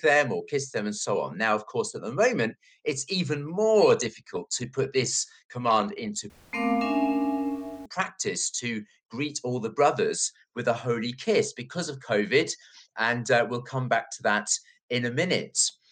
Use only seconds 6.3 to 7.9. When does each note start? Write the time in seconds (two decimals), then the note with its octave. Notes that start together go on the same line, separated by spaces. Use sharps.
6.53 A3 B3 C4 A#4 F5 D6
6.81 C#4 D4 A#4 E5 G#5